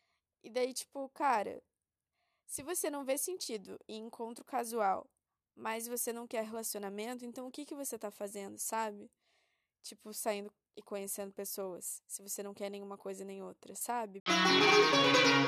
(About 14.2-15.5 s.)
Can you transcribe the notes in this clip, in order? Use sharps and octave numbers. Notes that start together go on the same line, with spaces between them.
F#3 E4
C#3 F#4
D#3 G#4
F#4
G#4
A#4
C#3 C#5
C#3 B4
D#3 B4
C#3 A#4